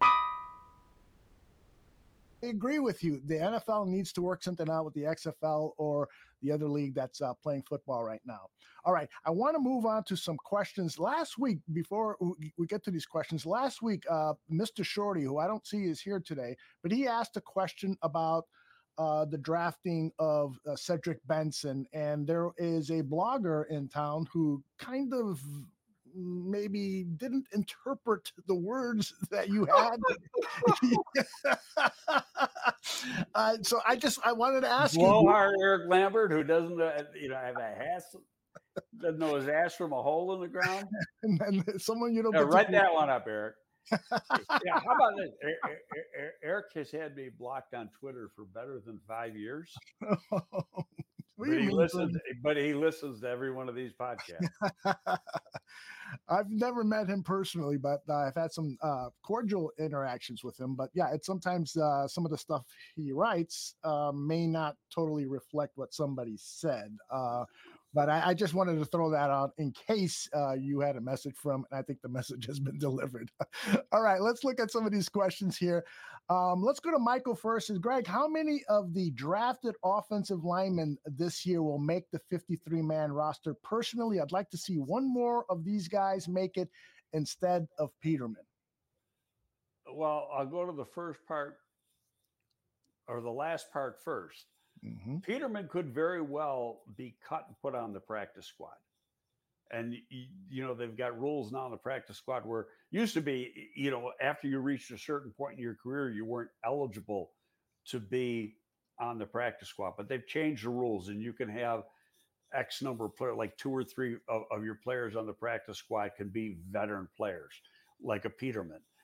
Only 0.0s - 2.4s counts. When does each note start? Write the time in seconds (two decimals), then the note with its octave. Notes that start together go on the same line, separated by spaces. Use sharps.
0.01 B5 D6 D#6